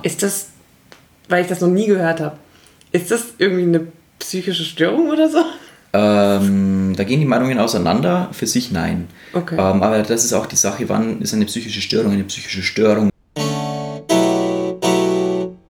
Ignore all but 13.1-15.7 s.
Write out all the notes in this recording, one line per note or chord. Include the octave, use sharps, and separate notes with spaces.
D3 A3 C#4
B2 F#3 A3 E4 G4
B2 F#3 A3 E4 G4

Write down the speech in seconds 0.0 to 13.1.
Ist das, weil ich das noch nie gehört habe, ist das irgendwie eine psychische Störung oder so? Ähm, da gehen die Meinungen auseinander. Für sich nein. Okay. Ähm, aber das ist auch die Sache, wann ist eine psychische Störung eine psychische Störung